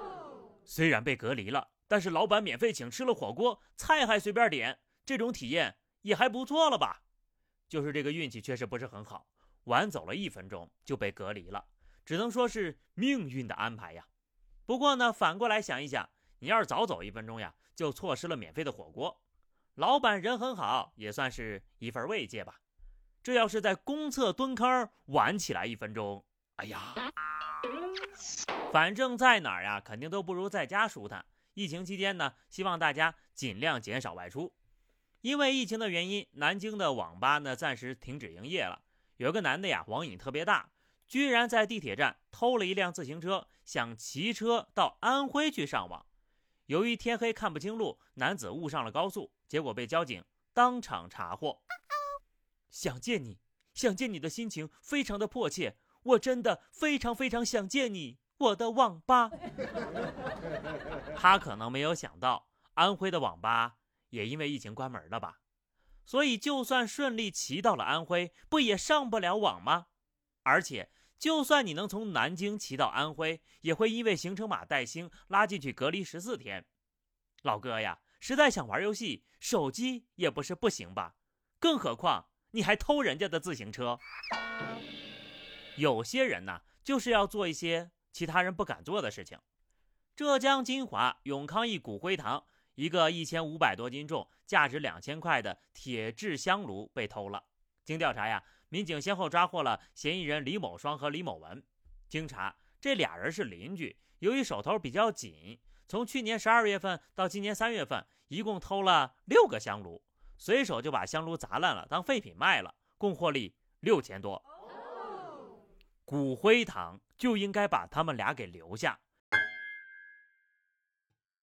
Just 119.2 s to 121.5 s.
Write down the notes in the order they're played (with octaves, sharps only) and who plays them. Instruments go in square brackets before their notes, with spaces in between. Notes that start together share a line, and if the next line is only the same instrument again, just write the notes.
[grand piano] G6 G#6 C7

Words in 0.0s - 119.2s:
虽然被隔离了，但是老板免费请吃了火锅，菜还随便点，这种体验也还不错了吧？就是这个运气确实不是很好，晚走了一分钟就被隔离了，只能说是命运的安排呀。不过呢，反过来想一想，你要是早走一分钟呀，就错失了免费的火锅。老板人很好，也算是一份慰藉吧。这要是在公厕蹲坑晚起来一分钟，哎呀，反正在哪儿呀，肯定都不如在家舒坦。疫情期间呢，希望大家尽量减少外出。因为疫情的原因，南京的网吧呢暂时停止营业了。有个男的呀，网瘾特别大，居然在地铁站偷了一辆自行车，想骑车到安徽去上网。由于天黑看不清路，男子误上了高速。结果被交警当场查获。想见你，想见你的心情非常的迫切，我真的非常非常想见你，我的网吧。他可能没有想到，安徽的网吧也因为疫情关门了吧？所以就算顺利骑到了安徽，不也上不了网吗？而且，就算你能从南京骑到安徽，也会因为行程码带星拉进去隔离十四天。老哥呀！实在想玩游戏，手机也不是不行吧？更何况你还偷人家的自行车。有些人呢，就是要做一些其他人不敢做的事情。浙江金华永康一骨灰堂，一个一千五百多斤重、价值两千块的铁制香炉被偷了。经调查呀，民警先后抓获了嫌疑人李某双和李某文。经查，这俩人是邻居，由于手头比较紧。从去年十二月份到今年三月份，一共偷了六个香炉，随手就把香炉砸烂了，当废品卖了，共获利六千多。骨灰堂就应该把他们俩给留下，